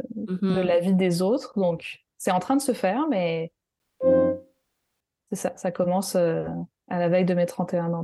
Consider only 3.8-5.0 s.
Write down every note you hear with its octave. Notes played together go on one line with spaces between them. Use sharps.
F#2 F3 C4 D#4 C5